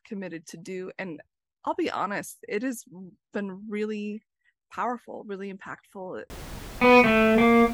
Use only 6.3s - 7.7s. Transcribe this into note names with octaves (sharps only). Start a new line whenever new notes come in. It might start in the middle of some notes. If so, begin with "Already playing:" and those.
B3
A3
A#3